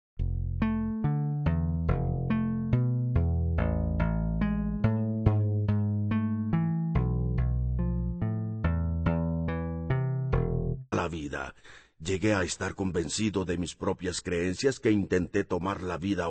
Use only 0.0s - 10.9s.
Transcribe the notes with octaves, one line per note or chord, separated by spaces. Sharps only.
F1
A3
D3
E2
F1
A3
B2
E2
A1
A1
G#3
A2
G#2
G#2
A3
E3
B1
B1
F3
A2
E2
E2
E3
C3
E1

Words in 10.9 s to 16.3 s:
la vida. Llegué a estar convencido de mis propias creencias que intenté tomar la vida